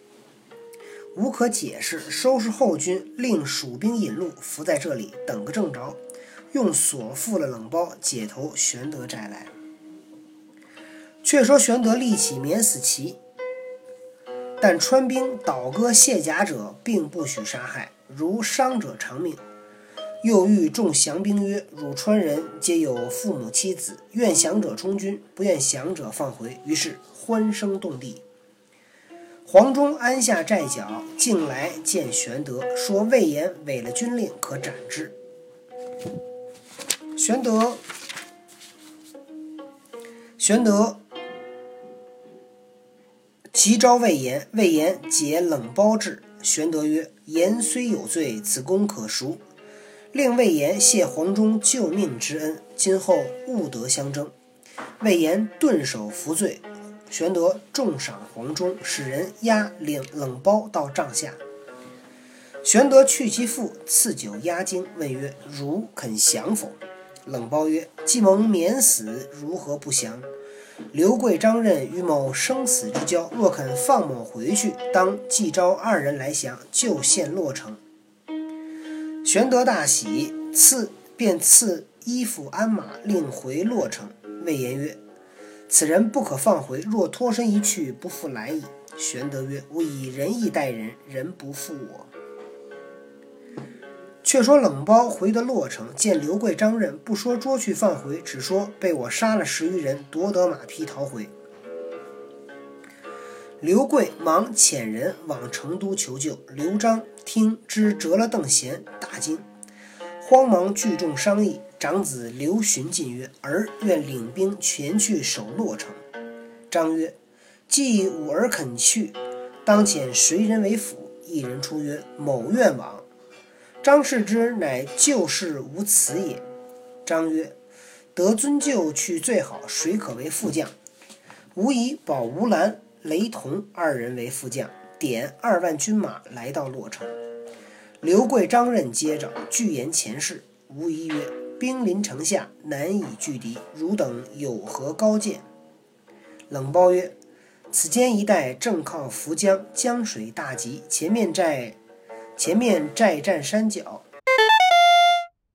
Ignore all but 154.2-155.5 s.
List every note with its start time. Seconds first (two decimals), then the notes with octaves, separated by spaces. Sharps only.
154.27 C5
154.38 A4
154.49 A5
154.60 F#5
154.71 F5